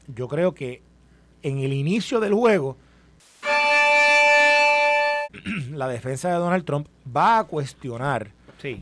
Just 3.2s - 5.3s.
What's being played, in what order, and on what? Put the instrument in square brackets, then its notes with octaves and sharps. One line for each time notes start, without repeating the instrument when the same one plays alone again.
[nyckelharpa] D5 A5